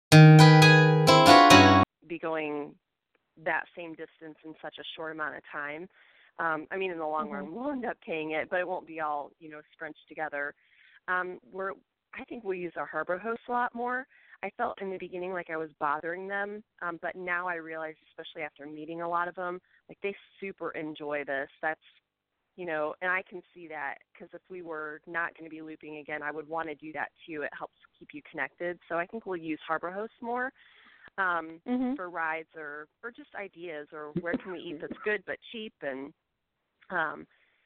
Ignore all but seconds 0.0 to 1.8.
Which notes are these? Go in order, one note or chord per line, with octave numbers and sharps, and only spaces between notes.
D#3
G#4 B4 G5
G#4 G#5
C4 E4
D4 F4 F#4 B4 C#5
G2 C#4 E4 F#4 G#5 A#5